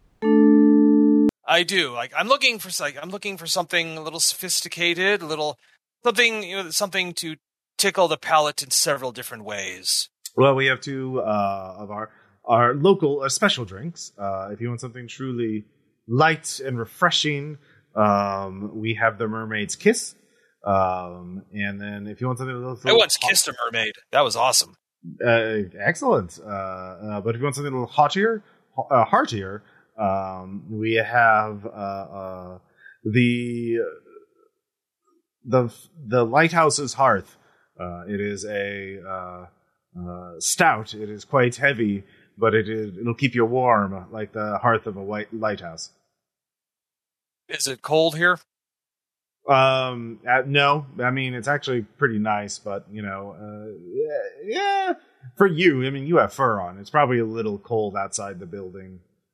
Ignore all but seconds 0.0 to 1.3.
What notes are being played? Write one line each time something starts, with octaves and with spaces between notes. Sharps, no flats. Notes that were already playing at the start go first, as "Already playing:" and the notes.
A3 D4 A4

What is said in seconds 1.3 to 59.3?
I do. Like I'm looking for like I'm looking for something a little sophisticated, a little something you know, something to tickle the palate in several different ways. Well, we have two uh, of our our local uh, special drinks. Uh, if you want something truly light and refreshing, um, we have the Mermaid's Kiss. Um, and then if you want something a little, I once kissed a mermaid. That was awesome. Uh, excellent. Uh, uh, but if you want something a little hotier, uh, heartier, um, we have uh, uh, the the the lighthouse's hearth. Uh, it is a stout. It is quite heavy, but it is, it'll keep you warm like the hearth of a white lighthouse. Is it cold here? Um, uh, no, I mean it's actually pretty nice, but you know, uh, yeah, yeah, for you, I mean you have fur on. It's probably a little cold outside the building.